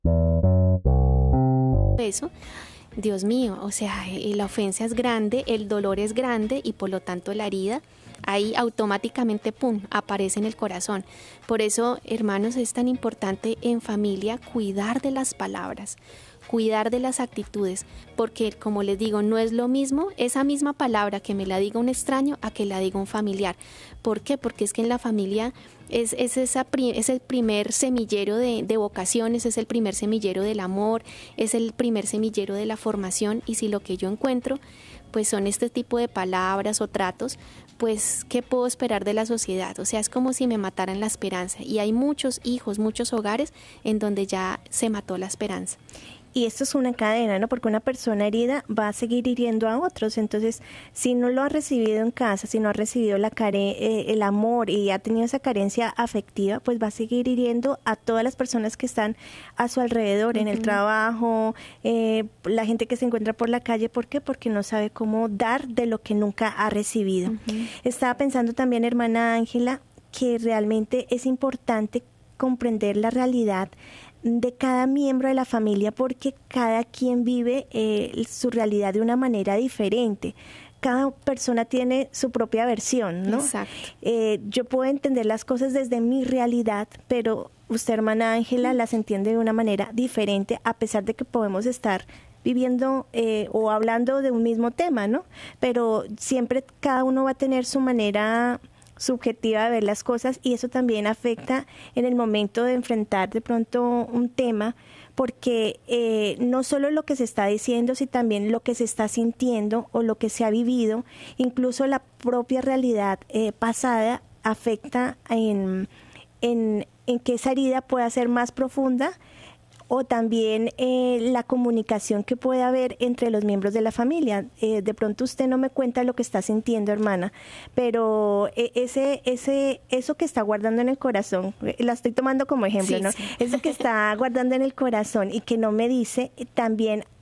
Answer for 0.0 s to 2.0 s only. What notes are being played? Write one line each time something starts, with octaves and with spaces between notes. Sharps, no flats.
E2
F#2
C2
C3
G1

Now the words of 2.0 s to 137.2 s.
eso, Dios mío, o sea, eh, la ofensa es grande, el dolor es grande y por lo tanto la herida ahí automáticamente, ¡pum!, aparece en el corazón. Por eso, hermanos, es tan importante en familia cuidar de las palabras cuidar de las actitudes, porque como les digo, no es lo mismo esa misma palabra que me la diga un extraño a que la diga un familiar. ¿Por qué? Porque es que en la familia es, es, esa, es el primer semillero de, de, vocaciones, es el primer semillero del amor, es el primer semillero de la formación y si lo que yo encuentro pues son este tipo de palabras o tratos, pues ¿qué puedo esperar de la sociedad? O sea, es como si me mataran la esperanza y hay muchos hijos, muchos hogares en donde ya se mató la esperanza. Y esto es una cadena, ¿no? Porque una persona herida va a seguir hiriendo a otros. Entonces, si no lo ha recibido en casa, si no ha recibido la care eh, el amor y ha tenido esa carencia afectiva, pues va a seguir hiriendo a todas las personas que están a su alrededor, en el trabajo, eh, la gente que se encuentra por la calle. ¿Por qué? Porque no sabe cómo dar de lo que nunca ha recibido. Estaba pensando también, hermana Ángela, que realmente es importante comprender la realidad de cada miembro de la familia porque cada quien vive eh, su realidad de una manera diferente. Cada persona tiene su propia versión, ¿no? Exacto. Eh, yo puedo entender las cosas desde mi realidad, pero usted, hermana Ángela, las entiende de una manera diferente, a pesar de que podemos estar viviendo eh, o hablando de un mismo tema, ¿no? Pero siempre cada uno va a tener su manera subjetiva de ver las cosas y eso también afecta en el momento de enfrentar de pronto un tema porque eh, no solo lo que se está diciendo, sino también lo que se está sintiendo o lo que se ha vivido, incluso la propia realidad eh, pasada afecta en, en, en que esa herida pueda ser más profunda o también eh, la comunicación que puede haber entre los miembros de la familia. Eh, de pronto usted no me cuenta lo que está sintiendo, hermana, pero eh, ese, ese, eso que está guardando en el corazón, la estoy tomando como ejemplo, ¿no? Eso que está guardando en el corazón y que no me dice, también